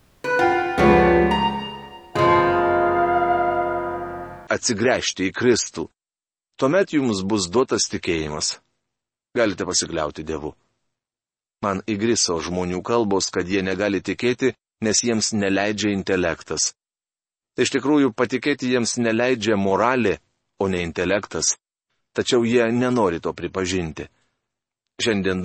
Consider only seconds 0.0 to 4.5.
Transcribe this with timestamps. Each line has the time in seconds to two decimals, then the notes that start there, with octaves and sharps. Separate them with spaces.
0.24 B4
0.39 F4 F#5 G5
0.78 C#2 F3 G3 A3 B3 C#5
1.31 A#5
2.15 F#1 F2 F3 G#3 D#4 B4 D#5 F5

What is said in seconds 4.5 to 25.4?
atsigręžti į Kristų. Tuomet jums bus duotas tikėjimas. Galite pasikliauti Dievu. Man įgriso žmonių kalbos, kad jie negali tikėti, nes jiems neleidžia intelektas. Iš tikrųjų patikėti jiems neleidžia moralė, o ne intelektas tačiau jie nenori to pripažinti. Šiandien